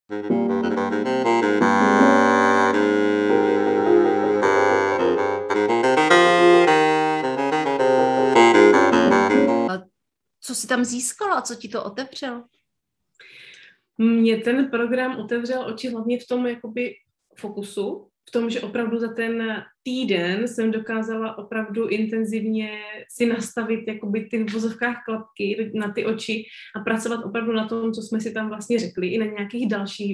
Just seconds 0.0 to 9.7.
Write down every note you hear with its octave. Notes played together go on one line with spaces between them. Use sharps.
G#2
G#2
A#2 G3 A#3
G2
F2
G#2
G2
G#2
C3
A#2
G#2
G2 G3 A#3
G#3 C4
A#3 C#4
G#2
G4 A#4
G4 A#4
G4 A#4
G4
F4 G#4
G4 A#4
G#4 C5
G2 G4 A#4
G#4 C5
G4 A#4
C5
F2 A#4
G#4 C5
G2
G2
G#2
A#2
C3
D#3
F3 G4 A#4
F4 G#4
F4 G#4
G4 A#4
D#3
C3
C#3
D#3
C#3
C3 G#4 C5
G4 A#4
G#4 C5
A#2 G4 A#4
G#2 F4 G#4
G2 C#4 F4
F2 A#3 C#4
G2 G3 A#3
G#2 A#3 C#4
A#2